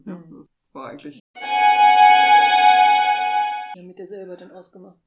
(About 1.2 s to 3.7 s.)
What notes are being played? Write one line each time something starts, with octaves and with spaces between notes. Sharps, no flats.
F#5 G#5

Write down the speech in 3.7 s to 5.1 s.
Ja, mit dir selber dann ausgemacht.